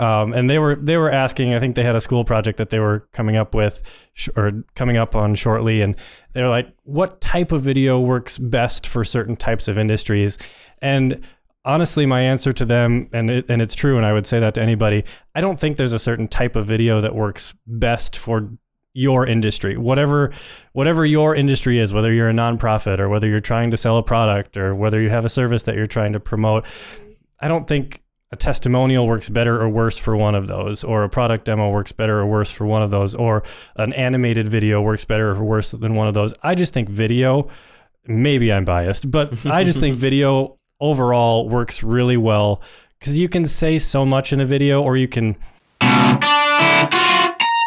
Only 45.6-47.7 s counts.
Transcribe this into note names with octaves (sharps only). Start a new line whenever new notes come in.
C#2 B2
D4
D3 E4
F4 F#4
A#5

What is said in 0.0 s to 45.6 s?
Um, and they were they were asking. I think they had a school project that they were coming up with sh- or coming up on shortly, and they were like, "What type of video works best for certain types of industries?" And honestly my answer to them and it, and it's true and I would say that to anybody I don't think there's a certain type of video that works best for your industry whatever whatever your industry is whether you're a nonprofit or whether you're trying to sell a product or whether you have a service that you're trying to promote I don't think a testimonial works better or worse for one of those, or a product demo works better or worse for one of those, or an animated video works better or worse than one of those. I just think video, maybe I'm biased, but I just think video overall works really well. Because you can say so much in a video or you can